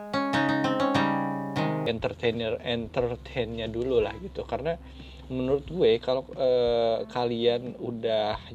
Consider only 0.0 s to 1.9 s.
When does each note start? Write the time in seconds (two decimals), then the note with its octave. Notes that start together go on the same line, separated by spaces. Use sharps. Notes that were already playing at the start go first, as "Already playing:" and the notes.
Already playing: G#3
0.13 C#4
0.33 C#3 G#3 D#4
0.49 D#4
0.64 C4
0.80 C#4
0.94 C#3 G3 D#4
1.56 C3 D#3 G#3